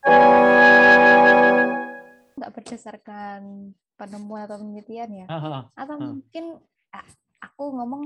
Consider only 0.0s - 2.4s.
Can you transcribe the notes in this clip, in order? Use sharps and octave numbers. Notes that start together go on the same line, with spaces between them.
E3 G3 B3 C#5 G#5